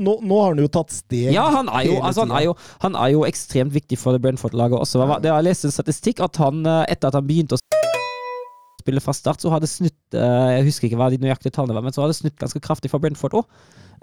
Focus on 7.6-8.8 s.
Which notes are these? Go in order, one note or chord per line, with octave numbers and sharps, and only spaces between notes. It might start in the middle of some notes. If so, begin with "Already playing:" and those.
D#5
E5
B4